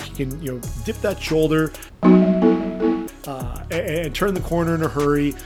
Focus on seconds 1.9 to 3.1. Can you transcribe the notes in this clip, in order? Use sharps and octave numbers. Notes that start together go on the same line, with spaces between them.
F#3 B3 D#4 F#4
G3
B3 E4 A4
G3
B3 E4 A4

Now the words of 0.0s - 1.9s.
He can, you know, dip that shoulder